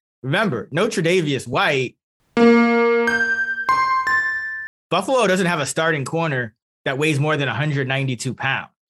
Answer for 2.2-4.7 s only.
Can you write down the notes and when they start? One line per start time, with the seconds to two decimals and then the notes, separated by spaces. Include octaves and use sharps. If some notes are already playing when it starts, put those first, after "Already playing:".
2.37 A#3
3.07 G6
3.69 C6
4.07 A6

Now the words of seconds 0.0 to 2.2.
remember, no Tre'Davious White.